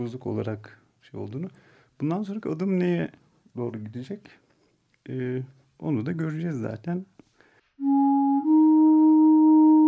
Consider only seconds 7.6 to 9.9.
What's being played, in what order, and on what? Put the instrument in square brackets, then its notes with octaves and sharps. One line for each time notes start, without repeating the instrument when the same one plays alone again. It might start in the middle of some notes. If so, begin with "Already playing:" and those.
[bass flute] C#4
D#4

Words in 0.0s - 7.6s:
bozuk olarak şey olduğunu. Bundan sonraki adım neye doğru gidecek? E, onu da göreceğiz zaten.